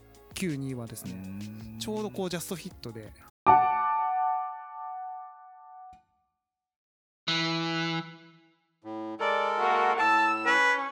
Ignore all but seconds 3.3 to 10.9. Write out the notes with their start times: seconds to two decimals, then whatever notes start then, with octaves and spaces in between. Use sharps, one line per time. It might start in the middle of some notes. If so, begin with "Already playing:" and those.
3.47 F#5 A5 D6
7.28 E3
8.84 A2
9.20 G#3 A4 A#4 D5
9.58 A#3 F#4
9.99 A2 A5 E6
10.46 C#4 B4